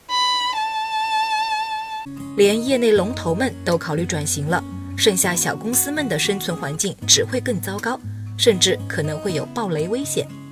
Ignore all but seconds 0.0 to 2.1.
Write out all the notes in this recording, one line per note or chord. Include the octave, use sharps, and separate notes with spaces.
B5
A5